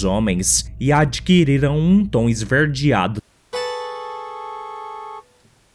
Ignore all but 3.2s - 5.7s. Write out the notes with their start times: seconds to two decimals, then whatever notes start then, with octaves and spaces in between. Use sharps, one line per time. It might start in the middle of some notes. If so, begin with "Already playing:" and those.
3.53 G#4 A4 B4 F#5 A5 C#6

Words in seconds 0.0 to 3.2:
homens e adquiriram um tom esverdeado